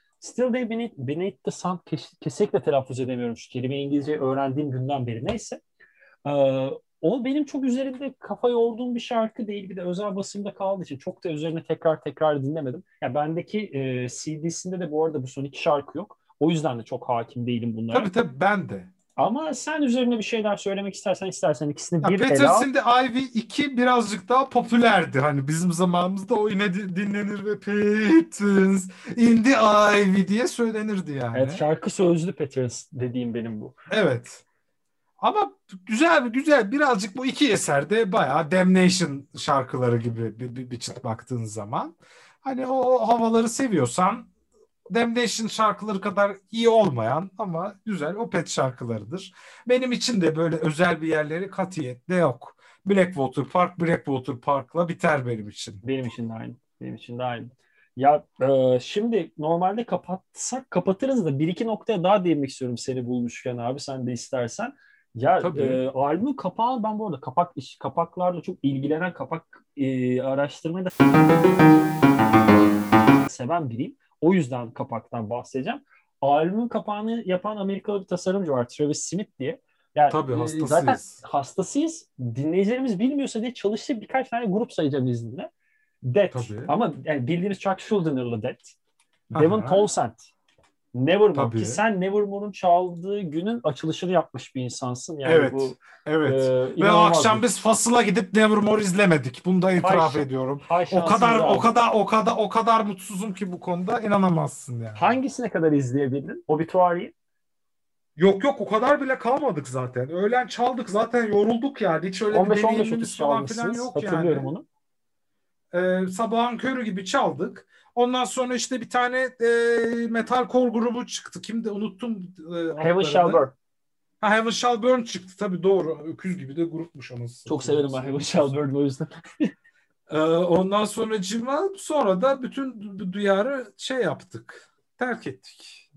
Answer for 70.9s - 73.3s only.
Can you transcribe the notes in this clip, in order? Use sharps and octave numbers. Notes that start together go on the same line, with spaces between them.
C#3
D#3
E3
F#3
D#3
C#3
A2
A2
G#2
A2
C#3